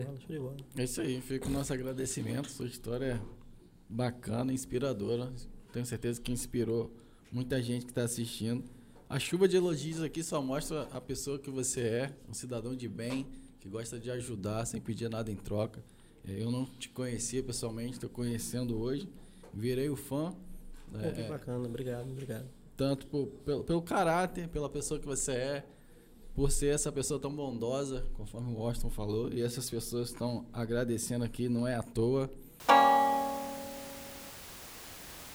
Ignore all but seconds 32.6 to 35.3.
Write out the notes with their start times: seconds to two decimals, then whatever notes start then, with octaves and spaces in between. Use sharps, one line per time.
32.69 G3 A#3 C#4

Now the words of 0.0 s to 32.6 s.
show de bola. É isso aí, fica o nosso agradecimento. Sua história é bacana, inspiradora. Tenho certeza que inspirou muita gente que está assistindo. A chuva de elogios aqui só mostra a pessoa que você é, um cidadão de bem, que gosta de ajudar sem pedir nada em troca. É, Eu não te conhecia pessoalmente, estou conhecendo hoje. Virei o fã. Pô, é, que bacana, obrigado, obrigado. tanto por- pelo, pelo caráter, pela pessoa que você é, por ser essa pessoa tão bondosa, conforme o Washington falou, e essas pessoas estão agradecendo aqui, não é à toa.